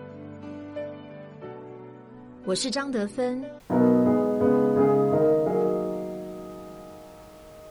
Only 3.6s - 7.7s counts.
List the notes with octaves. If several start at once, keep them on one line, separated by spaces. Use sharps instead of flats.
B2 F#3 B3 D#4 A#4
G#3 B3 D#4 G#4
C#3 G#3 B3 D#4
C#3 G#3 D#4 G#4
D#3 A#3 D#4 A#4
F#3 A#3 D#4 G#4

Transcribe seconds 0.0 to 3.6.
我是张德芬。